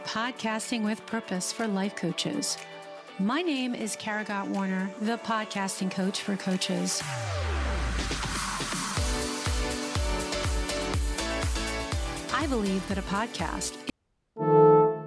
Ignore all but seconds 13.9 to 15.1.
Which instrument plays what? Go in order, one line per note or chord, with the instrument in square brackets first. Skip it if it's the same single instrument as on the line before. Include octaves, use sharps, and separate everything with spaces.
[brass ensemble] D#3 F3 A3 A4